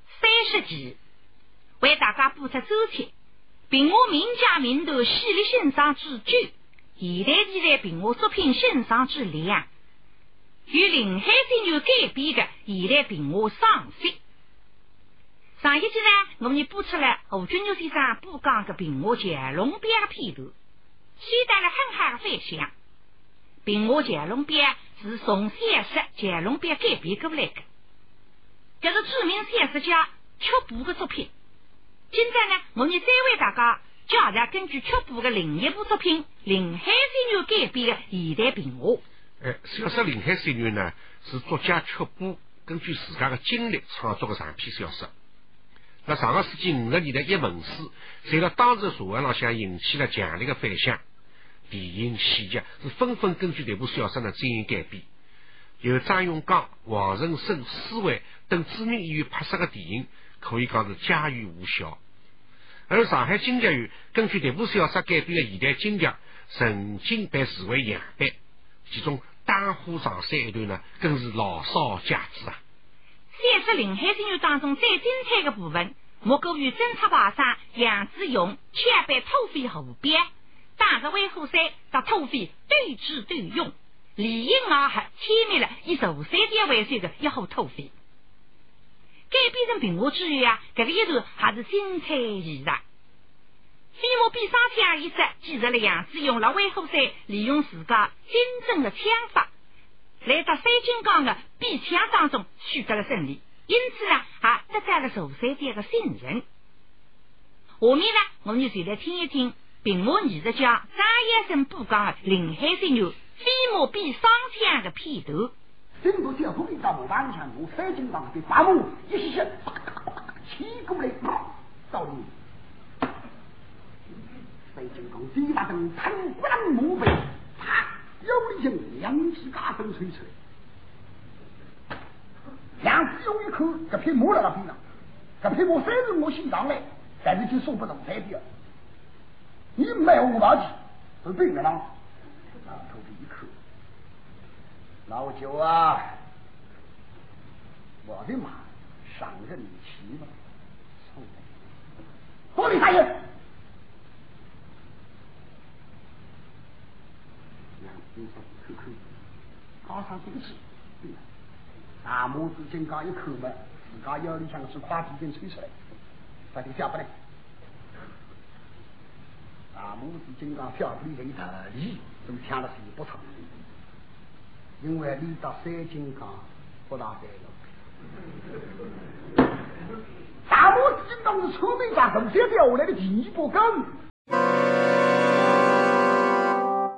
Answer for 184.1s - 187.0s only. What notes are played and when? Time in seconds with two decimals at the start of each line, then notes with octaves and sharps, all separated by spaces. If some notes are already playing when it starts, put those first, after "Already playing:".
184.31 C#3 F#3 B3 D4 F4 C5 C#5 B5
185.35 G3 C4 G4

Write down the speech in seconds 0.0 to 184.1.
三十集，为大家播出周天，评我名家名头系列欣赏之九，现代现代评我作品欣赏之两，与林海仙女改编的现代评我赏析。上一集呢，我们播出了胡军牛先生播讲的平我乾隆边的片段，取得了很好的反响。平我乾隆边是从现实乾隆边改编过来的，这是著名小说家曲谱的作品。现在呢，我们再为大家介绍根据曲谱的另一部作品《林海仙女》改编的现代平我。哎，小说《林海仙女》呢，是作家曲谱根据自家的经历创作的长篇小说。那上个世纪五十年代一文史，在了当时社会上向引起了强烈的反响。电影、戏剧是纷纷根据这部小说呢进行改编。由张永刚、王仁生、施伟等知名演员拍摄的电影，可以讲是家喻户晓。而上海京剧院根据这部小说改编的现代京剧，曾经被视为样板，其中丹虎上山一段呢，更是老少皆知啊。三十林海仙女当中最精彩的部分，莫过于侦察排山杨子勇枪被土匪胡编，打着威虎山和土匪对峙对用，李应外合歼灭了以寿山店为首的一伙土匪。改编成平话之余啊，这个一段还是精彩异常。飞马比上枪一直记述了杨子勇在威虎山利用自家精准的枪法。来到三金刚的比枪当中取得了胜利，因此呢，还得到了寿山店的信任。下面呢，我们就来听一听屏幕艺术家张医生布讲的《林海仙女飞马比双枪》的片段。整个小虎兵到木板上，用三金刚的把木一些些起过来，到你三金刚第一大灯腾不能木背，啪！有力性，两只嘎风吹出来，两只有一口，这匹马在那边上，这匹马虽然我心脏嘞，但是就说不动三的。你卖我毛钱，是病的了。老，头子一口，老九啊，我的马上任骑了，多李大爷。你说口口，高上顶起，大拇指金刚一口嘛，自家腰里像是夸皮筋吹出来，把这下不来。大拇指金刚下不里人大力，都抢了是不错，因为你到三金刚不大对了。大拇指金刚是聪明家，从小掉下来的第一把杠。